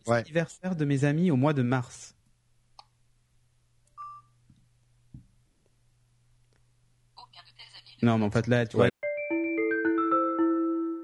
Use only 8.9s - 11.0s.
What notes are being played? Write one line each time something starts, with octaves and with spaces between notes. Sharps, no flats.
D5 C7
D7
E4 D7
D7
A4 C7
G6
E4 F#6
E6
C5 E6
E4